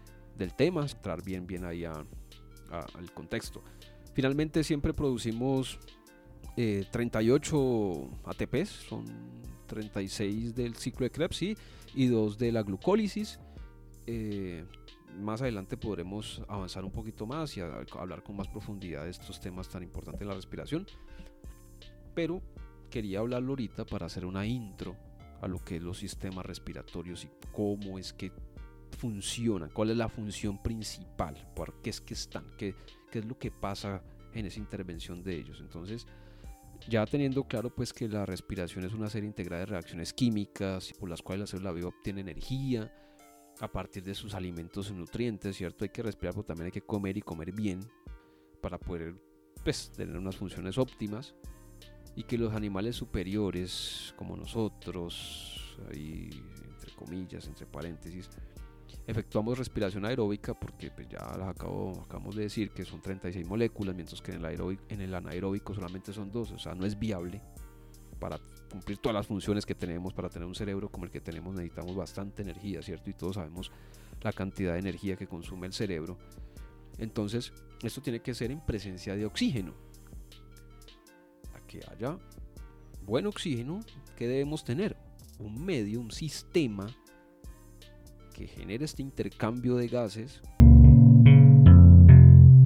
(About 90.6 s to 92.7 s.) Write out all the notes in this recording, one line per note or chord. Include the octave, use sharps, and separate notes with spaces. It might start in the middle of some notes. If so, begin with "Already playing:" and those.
Already playing: C#2 A#2 A#3
C#3
C#3
F2
C3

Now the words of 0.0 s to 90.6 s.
del tema, entrar bien, bien ahí al contexto. Finalmente siempre producimos 38 eh, ATPs, son 36 del ciclo de Krebs y 2 de la glucólisis. Eh, más adelante podremos avanzar un poquito más y hablar con más profundidad de estos temas tan importantes en la respiración. Pero quería hablarlo ahorita para hacer una intro a lo que es los sistemas respiratorios y cómo es que funcionan, cuál es la función principal, por qué es que están, qué, qué es lo que pasa en esa intervención de ellos. Entonces, ya teniendo claro pues que la respiración es una serie integrada de reacciones químicas por las cuales la célula viva obtiene energía a partir de sus alimentos y nutrientes, ¿cierto? Hay que respirar, pero también hay que comer y comer bien para poder pues, tener unas funciones óptimas y que los animales superiores como nosotros, ahí entre comillas, entre paréntesis, efectuamos respiración aeróbica porque pues, ya las acabo, acabamos de decir que son 36 moléculas, mientras que en el, en el anaeróbico solamente son dos, o sea, no es viable para cumplir todas las funciones que tenemos, para tener un cerebro como el que tenemos necesitamos bastante energía, ¿cierto? Y todos sabemos la cantidad de energía que consume el cerebro. Entonces, esto tiene que ser en presencia de oxígeno. Que haya buen oxígeno, ¿qué debemos tener? Un medio, un sistema que genere este intercambio de gases